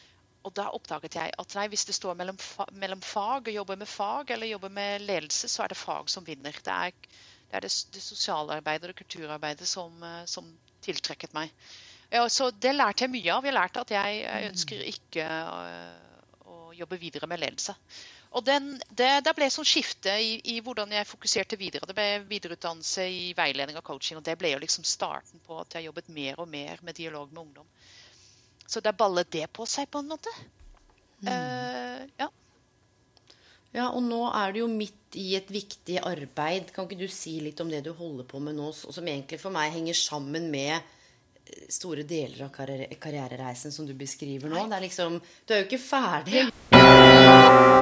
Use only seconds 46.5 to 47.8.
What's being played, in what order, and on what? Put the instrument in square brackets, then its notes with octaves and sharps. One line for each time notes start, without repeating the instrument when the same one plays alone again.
[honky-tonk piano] B1 [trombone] C3 [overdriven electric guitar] B4
[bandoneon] C4 G4